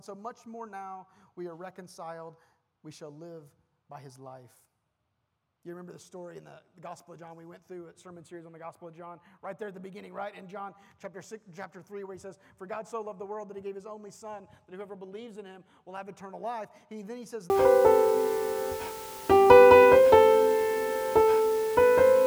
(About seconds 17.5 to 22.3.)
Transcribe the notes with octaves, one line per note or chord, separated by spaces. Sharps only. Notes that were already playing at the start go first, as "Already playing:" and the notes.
Already playing: G4
C5
B4
A4
G4
B4
B4
C5
A4
A4
B4
C5